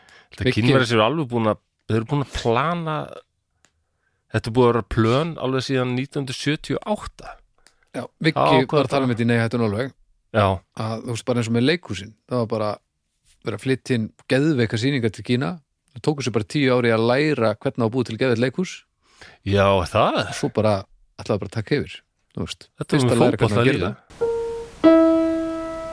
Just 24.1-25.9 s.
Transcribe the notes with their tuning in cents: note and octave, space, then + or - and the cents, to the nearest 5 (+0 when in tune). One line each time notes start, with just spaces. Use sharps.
A#4 -15
E4 -20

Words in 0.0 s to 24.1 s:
Þetta Kínverjar séu alveg búin að þeir eru búin að plana þetta er búið að vera plön alveg síðan 1978 já Viki var að tala með þetta í nei hættun alveg. Að þú veist bara eins og með leikhúsin. Það var bara verið að flytja inn geðveika sýningar til Kína. Það tóku sér bara tíu ári að læra hvernig að búið til geðveit leikhús. Já það? Svo bara ætlaði bara að taka yfir Þetta var með gera líka.